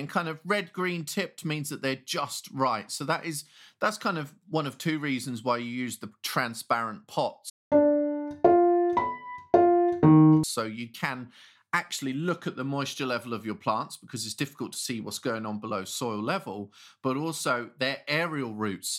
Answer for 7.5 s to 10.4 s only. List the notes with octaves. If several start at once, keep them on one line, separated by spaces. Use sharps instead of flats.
D4
F4
B5
F4
D#3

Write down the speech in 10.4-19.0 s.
So you can actually look at the moisture level of your plants because it's difficult to see what's going on below soil level, but also they're aerial roots.